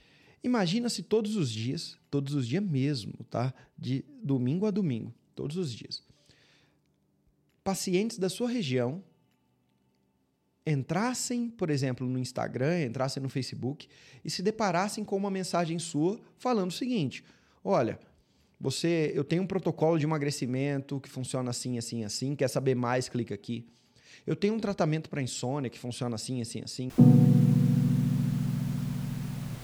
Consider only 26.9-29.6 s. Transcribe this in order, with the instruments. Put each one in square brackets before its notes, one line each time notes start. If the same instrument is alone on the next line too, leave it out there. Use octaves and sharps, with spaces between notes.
[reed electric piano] B2 D3 F#3 A#3 B3